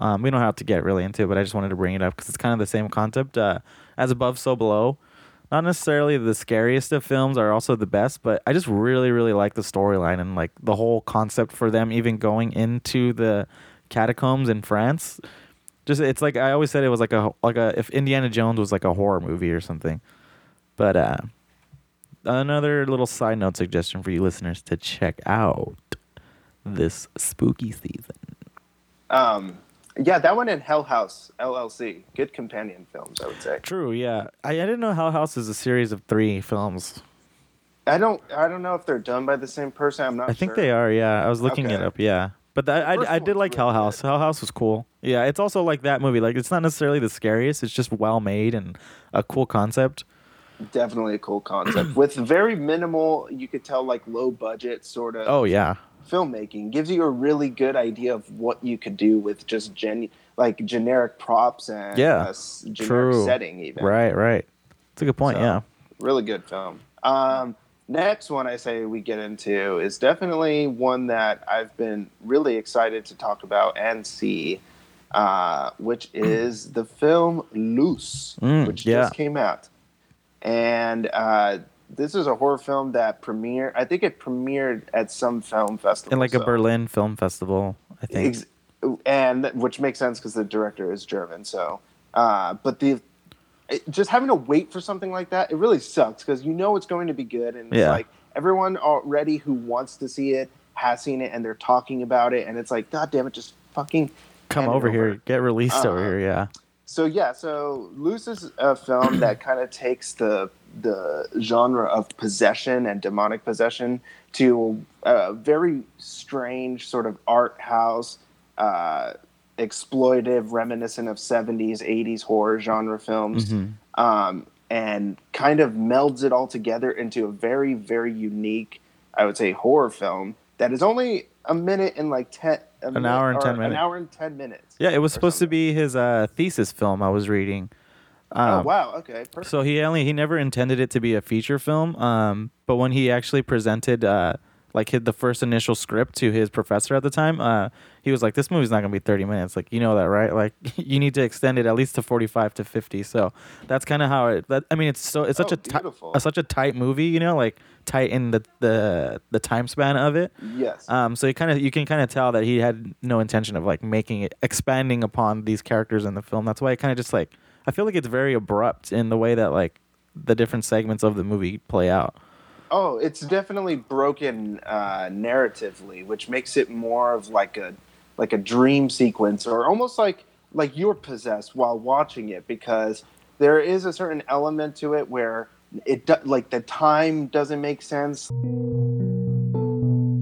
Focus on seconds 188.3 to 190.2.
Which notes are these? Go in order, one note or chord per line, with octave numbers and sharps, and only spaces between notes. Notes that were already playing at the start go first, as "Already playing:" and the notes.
Already playing: B2 A#4
B3
B2
F#3
B2
B3 A4
B2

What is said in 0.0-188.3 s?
Um, we don't have to get really into it, but I just wanted to bring it up because it's kind of the same concept. Uh, As above, so below. Not necessarily the scariest of films are also the best, but I just really, really like the storyline and like the whole concept for them even going into the catacombs in France. Just it's like I always said it was like a like a if Indiana Jones was like a horror movie or something. But uh another little side note suggestion for you listeners to check out this spooky season. Um, yeah, that one in Hell House LLC, good companion films, I would say. True, yeah. I, I didn't know Hell House is a series of three films. I don't, I don't know if they're done by the same person. I'm not. I think sure. they are, yeah. I was looking it up, yeah. But that, I, I did like really Hell House. good. Hell House was cool. Yeah, it's also like that movie. Like, it's not necessarily the scariest. It's just well made and a cool concept. Definitely a cool concept with very minimal you could tell like low budget sort of Oh yeah, filmmaking gives you a really good idea of what you could do with just gen like generic props and Yeah, a s- generic true. setting even right, right. It's a good point. So, yeah. really good film um next one i say we get into is definitely one that i've been really excited to talk about and see uh, which is the film Luz, Mm, which yeah. just came out. And uh, this is a horror film that premiered, I think it premiered at some film festival. In like a Berlin Film Festival, I think. Ex- and which makes sense because the director is German. So, uh, but the it, just having to wait for something like that, it really sucks because you know it's going to be good, and it's Yeah. like everyone already who wants to see it has seen it, and they're talking about it, and it's like, God damn it, just fucking come it over here, get released over Uh, here. Yeah. So yeah, so Luz is a film that kind of takes the the genre of possession and demonic possession to a very strange sort of art house, uh, exploitive, reminiscent of '70s, '80s horror genre films, Mhm. um, and kind of melds it all together into a very, very unique, I would say, horror film that is only a minute and like ten, An minute- hour and 10 minutes. an hour and ten minutes. Yeah, it was supposed to be his uh, thesis film. I was reading. oh Um, wow! Okay, perfect. So he only he never intended it to be a feature film. Um, but when he actually presented uh, like hit the first initial script to his professor at the time, uh, he was like, "This movie's not gonna be thirty minutes. Like you know that, right? Like you need to extend it at least to forty five to fifty. So that's kind of how it. That, I mean, it's so it's such Oh, a ti- a such a tight movie. You know, like tight in the the the time span of it. Yes. Um, so you kind of you can kind of tell that he had no intention of like making it expanding upon these characters in the film. That's why it kind of just like I feel like it's very abrupt in the way that like the different segments of the movie play out. Oh, it's definitely broken uh, narratively, which makes it more of like a like a dream sequence, or almost like like you're possessed while watching it, because there is a certain element to it where it do, like the time doesn't make sense.